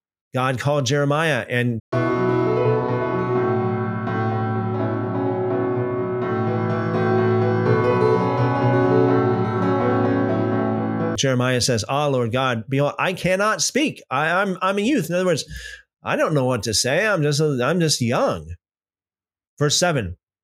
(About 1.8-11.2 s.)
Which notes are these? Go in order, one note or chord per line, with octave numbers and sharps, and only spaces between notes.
B2 E4
F#4
F#3
E4
F#3
A4
B4
B2 A4
F#4
B2
E4
F#3
F#4
A2
F#3
F#3
A2
A2
F#3
C#4
B2 E4
F#3
C#4
F#3
B2 E4
B2
F#3
A2
E3
E3
A2 F#4
A2
E3
B2 A4
B4
F#3
A4
F#3
C#4
B2 C#4
C#4
B2
F#4
F#3
A4
A2 A4
F#4
F#3
F#4
F#3
C#4
A2 B3
A2 C#4
F#3 E4
A2 C#4
E3
E3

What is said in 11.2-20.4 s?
Jeremiah says, "Ah, oh, Lord God, behold, I cannot speak. I, am I'm, I'm a youth. In other words, I don't know what to say. I'm just I'm just young." Verse seven.